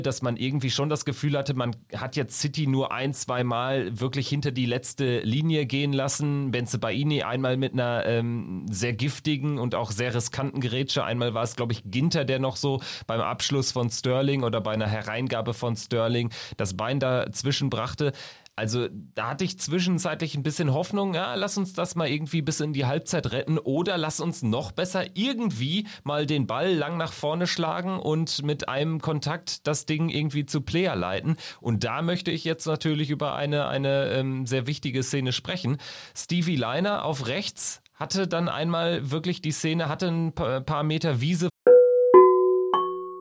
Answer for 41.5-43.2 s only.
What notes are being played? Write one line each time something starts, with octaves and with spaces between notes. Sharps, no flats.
B4
F#4
C#6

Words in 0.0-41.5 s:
dass man irgendwie schon das Gefühl hatte, man hat jetzt City nur ein, zwei Mal wirklich hinter die letzte Linie gehen lassen. Benze Baini einmal mit einer ähm, sehr giftigen und auch sehr riskanten Gerätsche. Einmal war es, glaube ich, Ginter, der noch so beim Abschluss von Sterling oder bei einer Hereingabe von Sterling das Bein dazwischen brachte. Also da hatte ich zwischenzeitlich ein bisschen Hoffnung, ja, lass uns das mal irgendwie bis in die Halbzeit retten oder lass uns noch besser irgendwie mal den Ball lang nach vorne schlagen und mit einem Kontakt das Ding irgendwie zu Player leiten. Und da möchte ich jetzt natürlich über eine, eine ähm, sehr wichtige Szene sprechen. Stevie Liner auf rechts hatte dann einmal wirklich die Szene, hatte ein paar Meter Wiese